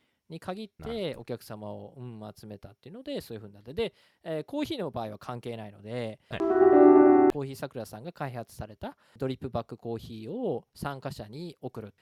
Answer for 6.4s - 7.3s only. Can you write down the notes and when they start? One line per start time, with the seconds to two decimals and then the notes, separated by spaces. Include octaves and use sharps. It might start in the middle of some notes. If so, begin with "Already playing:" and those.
Already playing: E4 G4
6.50 F#4
6.61 G4
6.72 D4 F#4
6.95 D4 F#4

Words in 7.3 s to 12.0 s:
コーヒーさくらさんが開発されたドリップバックコーヒーを参加者に送る。